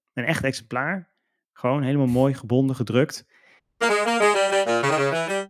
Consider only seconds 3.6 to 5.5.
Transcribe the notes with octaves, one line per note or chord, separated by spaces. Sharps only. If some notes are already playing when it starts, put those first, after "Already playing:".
A#3
G#3
A#3
G#3
G3
G3
A#2
C#3
D#3
C#3
E3
G3